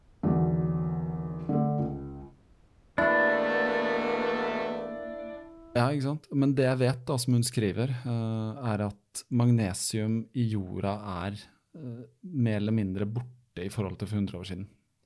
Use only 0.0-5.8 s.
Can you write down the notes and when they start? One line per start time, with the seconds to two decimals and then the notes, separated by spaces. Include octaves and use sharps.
0.23 G#1 E2 D3 F#3
1.49 D3 A3
1.78 C#2
2.98 E2 B2 A3 A#3 D4 E4